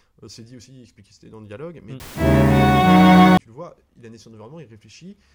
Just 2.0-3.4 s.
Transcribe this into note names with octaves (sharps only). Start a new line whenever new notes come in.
D#2 C#3 G#3 E4 E5
F#4 F#5
F#2 D#3 F#3